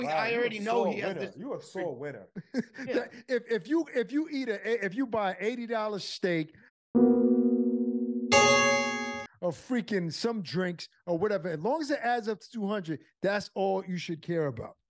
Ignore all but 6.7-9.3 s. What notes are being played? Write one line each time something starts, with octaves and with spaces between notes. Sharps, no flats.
A#3 B3 F#4
G#4 C#5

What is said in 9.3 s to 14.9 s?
or freaking some drinks or whatever, as long as it adds up to two hundred, that's all you should care about.